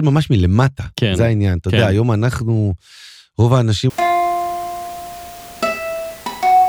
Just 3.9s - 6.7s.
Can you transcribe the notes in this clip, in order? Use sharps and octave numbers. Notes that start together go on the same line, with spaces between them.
F4
E5
B5
F#4